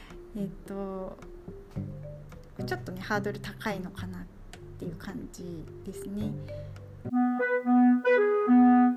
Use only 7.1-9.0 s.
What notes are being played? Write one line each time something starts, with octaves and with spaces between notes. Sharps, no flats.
B3
B4
B3
B4
G#4
B3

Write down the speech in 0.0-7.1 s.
えっとちょっとねハードル高いのかなっていう感じですね。